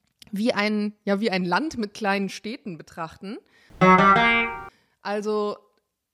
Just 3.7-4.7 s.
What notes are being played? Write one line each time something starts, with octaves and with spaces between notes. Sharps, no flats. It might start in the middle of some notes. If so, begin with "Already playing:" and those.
F#3
G3
A#3